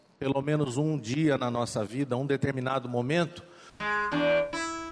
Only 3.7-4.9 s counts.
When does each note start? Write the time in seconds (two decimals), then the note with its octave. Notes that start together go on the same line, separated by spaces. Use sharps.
3.80 G#3
4.12 E2 D4
4.53 E4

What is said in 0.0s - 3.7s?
pelo menos um dia na nossa vida, um determinado momento,